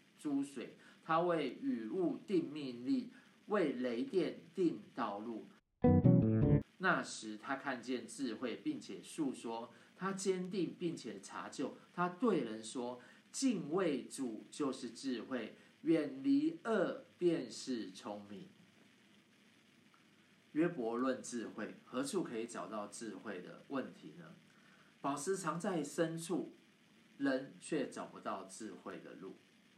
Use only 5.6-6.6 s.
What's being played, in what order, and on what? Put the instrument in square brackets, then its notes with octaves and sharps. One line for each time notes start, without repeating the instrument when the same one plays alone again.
[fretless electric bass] F#2 D#3 B3
B2 E3 F#3 C#4
A2
G#1 C#2 D3